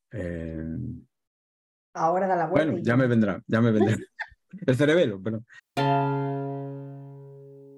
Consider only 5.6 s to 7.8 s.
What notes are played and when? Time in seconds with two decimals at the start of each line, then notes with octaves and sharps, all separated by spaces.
5.77 C#3 F5 A5 C6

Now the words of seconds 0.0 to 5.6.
Eh, Ahora da la vuelta. Bueno, ya me vendrá, ya me vendrá. El cerebelo, pero